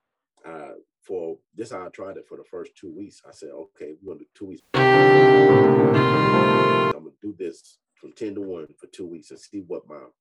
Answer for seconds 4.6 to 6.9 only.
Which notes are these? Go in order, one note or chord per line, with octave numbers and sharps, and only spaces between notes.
C3 D#3 G4
D3 F3
C3 D#3
A#2 D3
A2 C3
A2 C3
A#2 D3
C3 D#3 F4
D#3 G3
G3
F3 A3
F3 A3